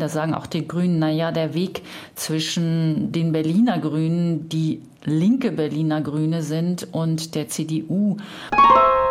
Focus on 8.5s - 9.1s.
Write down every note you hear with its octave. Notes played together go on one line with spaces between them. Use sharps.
G#5
C#6
A#5
C5
E5